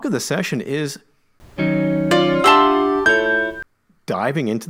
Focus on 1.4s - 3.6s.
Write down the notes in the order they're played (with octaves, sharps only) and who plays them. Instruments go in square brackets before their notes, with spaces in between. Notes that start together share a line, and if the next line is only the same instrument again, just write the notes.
[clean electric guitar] D#3 F#3 D#4 [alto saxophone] C#4
[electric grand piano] F4 [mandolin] D5
[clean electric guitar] D4 E5 F#5 [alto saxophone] G4 [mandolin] A5 C6 E6
[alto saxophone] A3 [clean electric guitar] E4 F4 C#5 [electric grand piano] G6